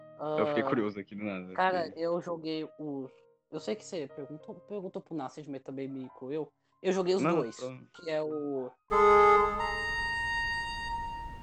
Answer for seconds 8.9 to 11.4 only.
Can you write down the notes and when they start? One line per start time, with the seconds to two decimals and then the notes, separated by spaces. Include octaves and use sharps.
8.91 G#3 G#4 A4
9.60 A#5